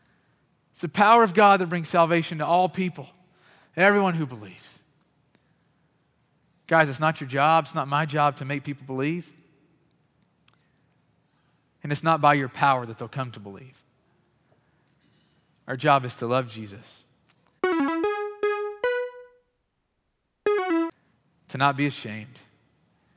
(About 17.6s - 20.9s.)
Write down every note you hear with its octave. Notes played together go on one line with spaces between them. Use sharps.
F#4
E4
C#4
E4
G#4
G#4
B4
G#4
F#4
E4